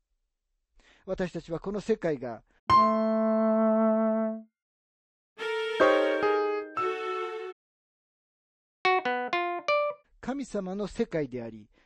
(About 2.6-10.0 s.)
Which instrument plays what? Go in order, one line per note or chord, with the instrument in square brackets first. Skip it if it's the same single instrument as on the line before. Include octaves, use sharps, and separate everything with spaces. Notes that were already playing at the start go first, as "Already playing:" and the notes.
[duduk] A3 [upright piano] C6
[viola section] A4 A#4
[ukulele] D#4 G4 C5 [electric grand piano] C#5 C#6 G6
[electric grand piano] G#4
[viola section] F#4 A4 [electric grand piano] E6
[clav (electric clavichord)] F#4
B3
F4
D5